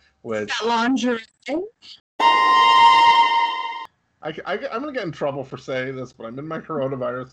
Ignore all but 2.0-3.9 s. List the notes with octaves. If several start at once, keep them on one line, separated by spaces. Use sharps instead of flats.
A#5 C6